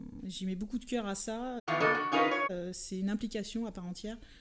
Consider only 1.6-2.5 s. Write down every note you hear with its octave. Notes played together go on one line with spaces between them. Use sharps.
D#3 E3 B3 F4
C#3 A#3 D4 A4 D#5
F#4
C#4 D#4 F4 A#4 B4
C#5